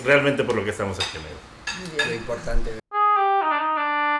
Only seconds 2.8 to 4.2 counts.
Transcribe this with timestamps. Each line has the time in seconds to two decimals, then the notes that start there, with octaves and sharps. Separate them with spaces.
2.93 G#4
3.17 G4
3.42 D#4
3.51 D4
3.59 D#4
3.77 D4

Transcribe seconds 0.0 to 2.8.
realmente por lo que estamos aquí. amigo. Lo importante,